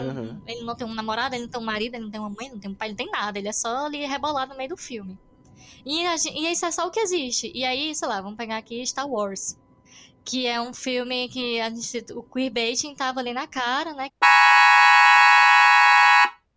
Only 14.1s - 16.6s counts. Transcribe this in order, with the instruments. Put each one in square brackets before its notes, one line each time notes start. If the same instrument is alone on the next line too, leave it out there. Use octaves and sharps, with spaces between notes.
[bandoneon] G#5 A#5 B5 C#6 E6 F#6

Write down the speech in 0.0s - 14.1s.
um- Uhum. Ele não tem um namorado, ele não tem um marido, ele não tem uma mãe, não tem um pai, ele não tem nada. Ele é só ali rebolado no meio do filme. E, a gen- e isso é só o que existe. E aí, sei lá, vamos pegar aqui Star Wars. Que é um filme que a gente, o queerbaiting tava ali na cara, né?